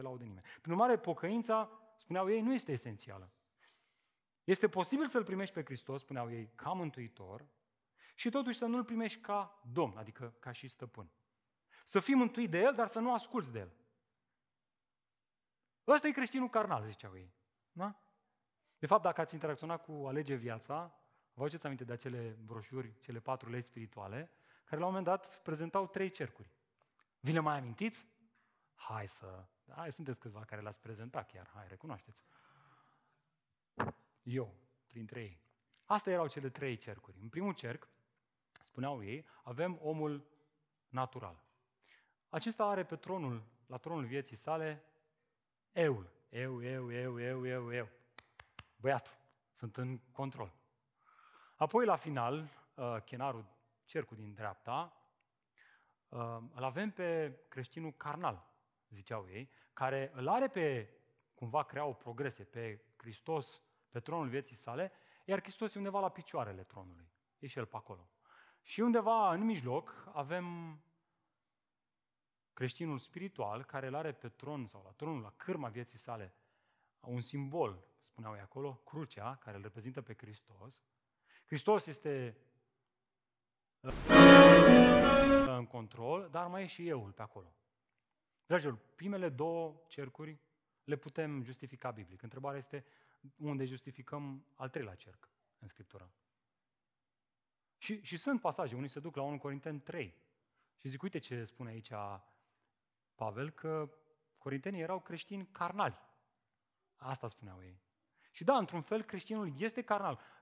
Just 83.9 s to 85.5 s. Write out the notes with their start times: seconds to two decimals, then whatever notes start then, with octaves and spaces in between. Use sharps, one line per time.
84.10 D3 E3 F3 C#4 B4 D#5
84.64 B3 D5
85.03 C#4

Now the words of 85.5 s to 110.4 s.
în control, dar mai e și euul pe acolo. Dragilor, primele două cercuri le putem justifica biblic. Întrebarea este unde justificăm al treilea cerc în Scriptură. Și, și sunt pasaje, unii se duc la 1 Corinteni 3 și zic, uite ce spune aici Pavel, că corintenii erau creștini carnali. Asta spuneau ei. Și da, într-un fel, creștinul este carnal.